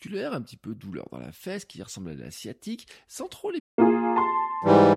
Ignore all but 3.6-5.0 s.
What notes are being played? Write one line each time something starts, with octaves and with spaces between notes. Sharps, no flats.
A#3 F4 G#4
A5 C6
G#2 E3 G3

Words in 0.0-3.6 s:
un petit peu douleur dans la fesse qui ressemble à la sciatique, sans trop les